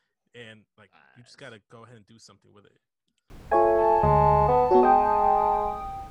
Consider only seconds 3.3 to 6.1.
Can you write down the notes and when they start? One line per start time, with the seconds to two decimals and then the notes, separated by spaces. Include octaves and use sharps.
3.52 A3 F4 C#5 G#5
3.76 A5
4.03 D2 G#3
4.48 B3
4.71 F#3 B3 F#4
4.83 G#3 G5 D#6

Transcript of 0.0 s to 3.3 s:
and like you just got to go ahead and do something with it.